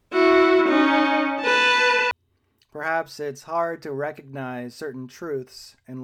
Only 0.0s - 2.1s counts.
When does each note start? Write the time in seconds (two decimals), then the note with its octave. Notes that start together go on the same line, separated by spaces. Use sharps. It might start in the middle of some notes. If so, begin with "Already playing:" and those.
0.13 E4 F#4
0.69 C#4 D#4
1.41 B4 A5